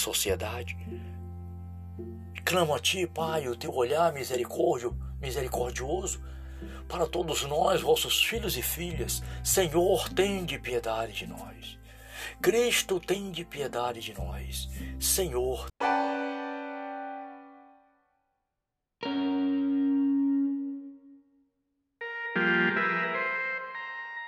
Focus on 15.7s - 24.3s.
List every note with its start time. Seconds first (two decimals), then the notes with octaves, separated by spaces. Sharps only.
15.80 C#4 B4 D5 F#5 G5 A5
19.03 C#4 A#4
22.01 A#4
22.36 F3 G3 A#3 F4 G4 G#4
22.76 G#4 A#4 B4 E5
23.15 C5
23.75 A#5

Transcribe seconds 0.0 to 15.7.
sociedade. Clamo a Ti, Pai, o Teu olhar misericórdio, misericordioso para todos nós, vossos filhos e filhas. Senhor, tem de piedade de nós. Cristo, tem de piedade de nós. Senhor,